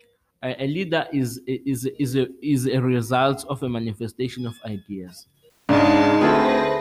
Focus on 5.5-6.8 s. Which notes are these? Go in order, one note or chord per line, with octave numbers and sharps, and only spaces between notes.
G#2 C#3 G#3 D4 D#4 A5
D2 C4 G#4 A4 B4 C5 E5 A#6